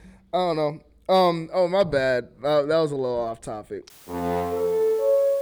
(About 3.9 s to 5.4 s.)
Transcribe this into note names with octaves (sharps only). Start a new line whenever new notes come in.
F2
A4
C#5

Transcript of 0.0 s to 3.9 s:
I don't know. Um, oh my bad. Uh, that was a little off topic.